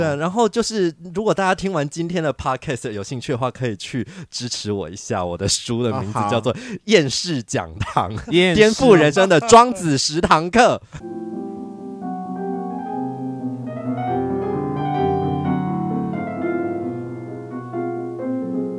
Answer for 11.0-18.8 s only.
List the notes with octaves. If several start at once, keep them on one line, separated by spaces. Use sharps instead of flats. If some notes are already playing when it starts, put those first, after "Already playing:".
Already playing: A2 F3 G5
A2
G3
E2
G3
F#3 F#4 F#5
F#3
G4 G5
A#3
F#4 F#5
A#3 G#5
G5
G#4 G#5
C3
C3
B2
A#3 D#5
E5
B2 F5
F#5
F2 G4 G5
G3
G#4 G#5
D3
D3 G5
F#5
F#2 G4 G5
D3
F#3 F#4 F#5
A2
A3
G#2 F5
E5
E3
F4 F5
G#2
B2
E2
G#3
B2 F#4 F#5
G#3 F4 F5
G#3
A#2 C4 C5
F#3 A4
G#3 G#4